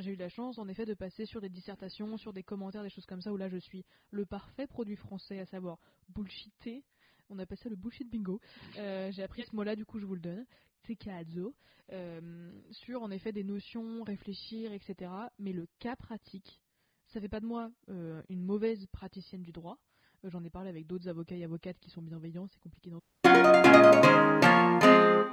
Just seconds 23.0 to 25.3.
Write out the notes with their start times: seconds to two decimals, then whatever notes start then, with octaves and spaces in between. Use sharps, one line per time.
23.24 F#3 C#4 F4 F#4
23.35 A#4
23.44 D#5
23.54 F5
23.64 A#2 G#3 C#4 F4 F#5
23.73 D#5
23.83 D#5
23.93 C#5
24.03 D#3 G#3 C#4 C5
24.42 F3 A#3 F4 C#5
24.81 F3 G#3 C4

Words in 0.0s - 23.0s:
j'ai eu la chance, en effet, de passer sur des dissertations, sur des commentaires, des choses comme ça, où là, je suis le parfait produit français, à savoir bullshité. On appelle ça le bullshit bingo. Euh, j'ai appris ce mot-là, du coup, je vous le donne. C'est. Euh, sur, en effet, des notions, réfléchir, etc. Mais le cas pratique, ça fait pas de moi une mauvaise praticienne du droit. Euh, J'en ai parlé avec d'autres avocats et avocates qui sont bienveillants, c'est compliqué d'en